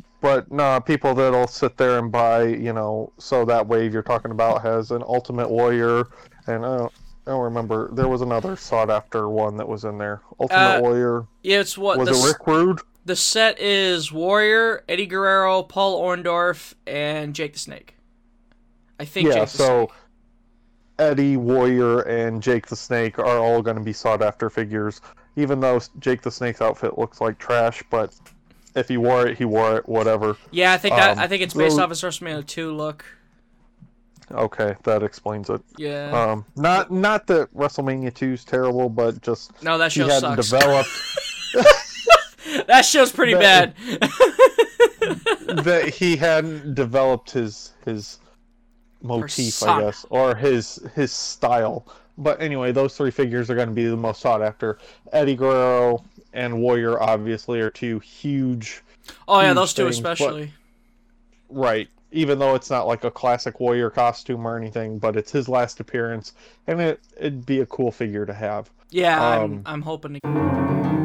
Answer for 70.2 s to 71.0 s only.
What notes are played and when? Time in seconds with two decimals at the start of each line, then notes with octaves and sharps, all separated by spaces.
70.24 D3 D#3
70.35 F#2 C#3
70.46 C3
70.54 C#3 A3
70.68 D3 F#3
70.84 D#3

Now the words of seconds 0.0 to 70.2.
but nah, people that'll sit there and buy, you know, so that wave you're talking about has an Ultimate Warrior, and I don't, I don't remember. There was another sought after one that was in there. Ultimate Uh, Warrior. Yeah, it's what Was the, it Rick Rude? The set is Warrior, Eddie Guerrero, Paul Orndorff, and Jake the Snake. I think Yeah, Jake the so Snake. Eddie Warrior and Jake the Snake are all going to be sought after figures. Even though Jake the Snake's outfit looks like trash, but if he wore it, he wore it. Whatever. Yeah, I think that um, I think it's based those- off of WrestleMania 2 look. Okay, that explains it. Yeah. Um, not not that WrestleMania 2 is terrible, but just no, that he show hadn't sucks. developed that show's pretty That- bad. that he hadn't developed his his motif, Persona. I guess, or his his style. But anyway, those three figures are going to be the most sought after. Eddie Guerrero and Warrior obviously are two huge, oh yeah, huge those two things, but- especially. right? Even though it's not like a classic Warrior costume or anything, but it's his last appearance, and it it'd be a cool figure to have, Yeah, I'm um, I'm hoping to